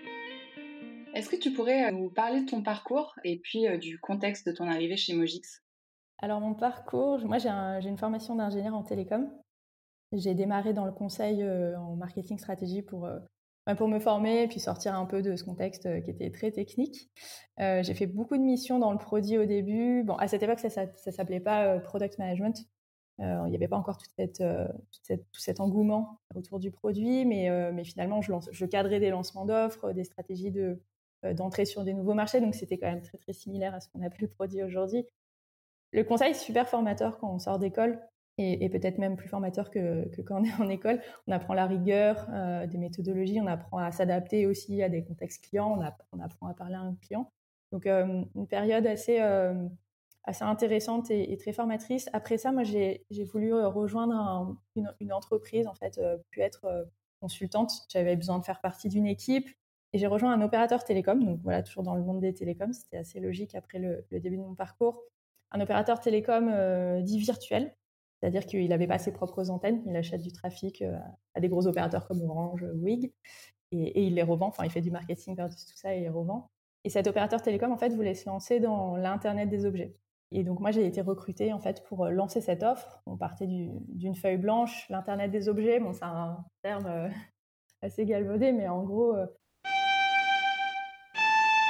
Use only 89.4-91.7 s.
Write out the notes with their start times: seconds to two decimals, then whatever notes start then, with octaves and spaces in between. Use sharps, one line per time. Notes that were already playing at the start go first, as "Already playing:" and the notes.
89.66 G5
91.15 A5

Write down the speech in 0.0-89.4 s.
Est-ce que tu pourrais euh, nous parler de ton parcours et puis euh, du contexte de ton arrivée chez Mogix Alors mon parcours, moi j'ai un, une formation d'ingénieur en télécom. J'ai démarré dans le conseil euh, en marketing stratégie pour pour me former et puis sortir un peu de ce contexte qui était très technique. J'ai fait beaucoup de missions dans le produit au début. Bon, à cette époque, ça, ça, s'appelait pas product management. Il n'y avait pas encore tout cet engouement autour du produit, mais, mais finalement, je, lance, je cadrais des lancements d'offres, des stratégies de, d'entrer sur des nouveaux marchés. Donc c'était quand même très très similaire à ce qu'on appelle le produit aujourd'hui. Le conseil est super formateur quand on sort d'école et, peut-être même plus formateur que, que, quand on est en école. On apprend la rigueur, euh, des méthodologies, on apprend à s'adapter aussi à des contextes clients, on, apprend à parler à un client. Donc euh, une période assez euh, assez intéressante et, très formatrice. Après ça, moi j'ai voulu rejoindre un, une, une, entreprise en fait, puis être consultante. J'avais besoin de faire partie d'une équipe et j'ai rejoint un opérateur télécom, donc voilà, toujours dans le monde des télécoms, c'était assez logique après le, le, début de mon parcours. Un opérateur télécom euh, dit virtuel, c'est-à-dire qu'il n'avait pas ses propres antennes, il achète du trafic euh, à des gros opérateurs comme Orange, Wig, et, et, il les revend, enfin il fait du marketing tout ça et il les revend. Et cet opérateur télécom, en fait, voulait se lancer dans l'Internet des objets. Et donc moi j'ai été recrutée en fait pour lancer cette offre. On partait d'une feuille blanche, l'internet des objets. Bon, c'est un terme assez galvaudé, mais en gros,